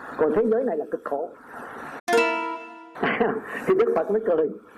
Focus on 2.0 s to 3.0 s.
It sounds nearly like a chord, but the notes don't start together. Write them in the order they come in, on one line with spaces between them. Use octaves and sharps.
F4 A#4 E4